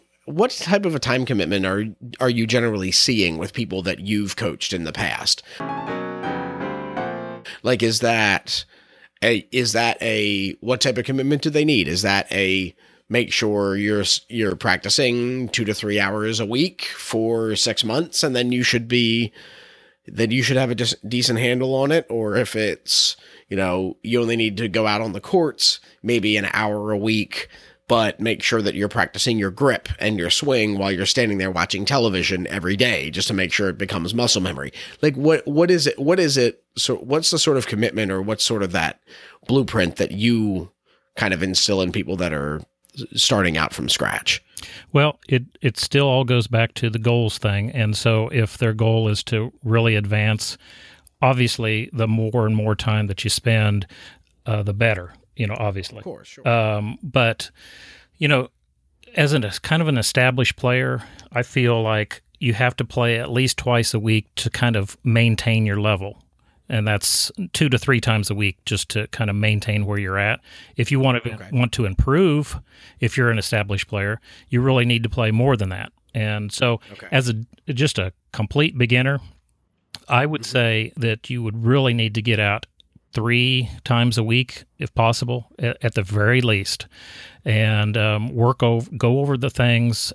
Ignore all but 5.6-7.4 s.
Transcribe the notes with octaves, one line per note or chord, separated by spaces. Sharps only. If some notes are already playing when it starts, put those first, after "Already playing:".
Already playing: C3 E3 A3 C#4
G#5
A5
B2 F#3 A#3 C#4 G#5
F2 C#3 F#3 B3 G5
D2 D3 G3 C4
A#2 F3 A3 C4 F#5